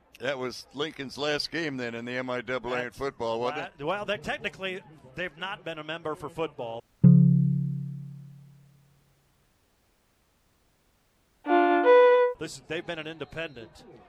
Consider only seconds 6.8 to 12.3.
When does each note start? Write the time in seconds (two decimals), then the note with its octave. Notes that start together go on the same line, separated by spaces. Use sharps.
7.04 C#3 F3
11.46 D4 F4
11.85 B4